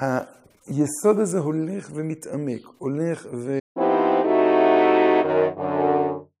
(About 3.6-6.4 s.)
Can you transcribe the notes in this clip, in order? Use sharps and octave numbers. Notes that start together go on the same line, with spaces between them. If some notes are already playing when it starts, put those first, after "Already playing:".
F3 B3 C4 D#4 E4 G4
C3 A3 D#4 E4 F#4
F#2 D#3
F#2 D3